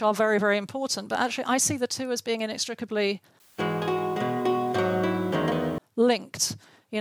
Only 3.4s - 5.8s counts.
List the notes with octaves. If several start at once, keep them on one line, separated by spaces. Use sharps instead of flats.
G#2 E3 G#3 F#4
G#4
F#4
B2 G#3 F#4
F#4
G#2 F#3 F#4
E4
E2 D#3 G#3 C#4
A#3
B3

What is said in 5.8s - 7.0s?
linked. You